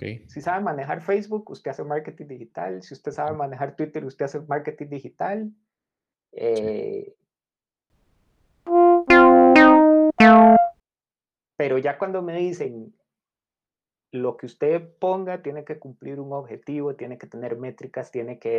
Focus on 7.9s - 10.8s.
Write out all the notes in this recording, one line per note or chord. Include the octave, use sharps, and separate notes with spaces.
F4
C4 F4
D#4
A3 F5